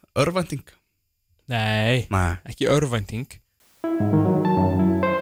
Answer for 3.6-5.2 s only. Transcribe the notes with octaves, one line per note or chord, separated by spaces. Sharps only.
E4
G#2
D#3
F#3
A5
F#2
E4
C5